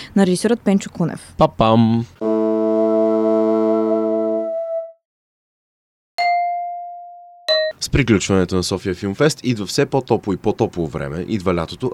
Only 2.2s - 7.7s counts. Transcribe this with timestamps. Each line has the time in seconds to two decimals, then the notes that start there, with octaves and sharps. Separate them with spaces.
2.21 A2 E5
6.18 F5
7.48 D#5